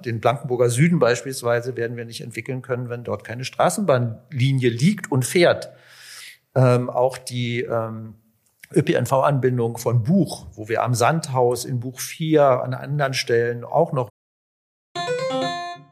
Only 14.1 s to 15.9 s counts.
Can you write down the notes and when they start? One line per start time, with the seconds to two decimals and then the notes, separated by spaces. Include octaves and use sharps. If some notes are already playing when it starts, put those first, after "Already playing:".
14.96 F4
15.07 B4
15.19 C5
15.30 C4
15.42 F4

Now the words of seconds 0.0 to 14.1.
Den Blankenburger Süden beispielsweise werden wir nicht entwickeln können, wenn dort keine Straßenbahnlinie liegt und fährt. Ähm, auch die ähm, ÖPNV-Anbindung von Buch, wo wir am Sandhaus in Buch 4 an anderen Stellen auch noch